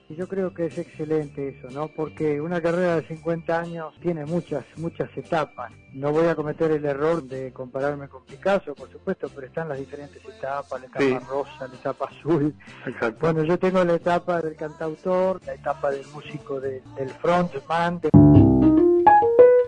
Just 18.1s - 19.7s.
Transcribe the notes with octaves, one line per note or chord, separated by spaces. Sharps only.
D2
C2
D#4
F4
G#5
A#4
B4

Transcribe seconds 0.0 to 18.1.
Y yo creo que es excelente eso, ¿no? Porque una carrera de 50 años tiene muchas, muchas etapas. No voy a cometer el error de compararme con Picasso, por supuesto, pero están las diferentes etapas, la etapa Sí. rosa, la etapa azul. Exacto. Bueno, yo tengo la etapa del cantautor, la etapa del músico, de- del frontman de